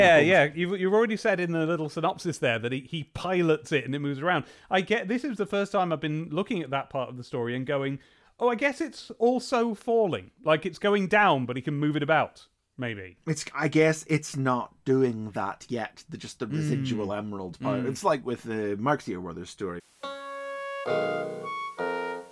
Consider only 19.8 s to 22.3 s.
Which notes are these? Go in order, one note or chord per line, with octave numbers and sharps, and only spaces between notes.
C#4 C#5
B1 D#3 G#3 F5
C#6
F2 A#4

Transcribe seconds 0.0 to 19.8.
Yeah, yeah. You've, you've already said in the little synopsis there that he, he pilots it and it moves around. I get this is the first time I've been looking at that part of the story and going, oh, I guess it's also falling. Like it's going down, but he can move it about. Maybe. It's. I guess it's not doing that yet. The, just the residual emerald part. It's like with the Marxio Brothers story.